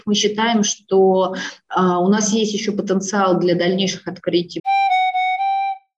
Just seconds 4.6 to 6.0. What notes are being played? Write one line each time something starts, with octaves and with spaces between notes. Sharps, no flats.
G5
F#5
F#5
G5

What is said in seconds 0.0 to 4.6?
Мы считаем, что а, у нас есть еще потенциал для дальнейших открытий.